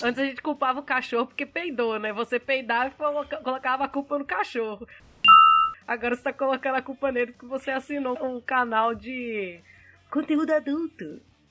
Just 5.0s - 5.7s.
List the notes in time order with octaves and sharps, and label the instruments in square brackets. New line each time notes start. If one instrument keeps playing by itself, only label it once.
[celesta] F7
E6
D#6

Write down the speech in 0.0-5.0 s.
Antes a gente culpava o cachorro porque peidou, né? Você peidava e coloca- colocava a culpa no cachorro.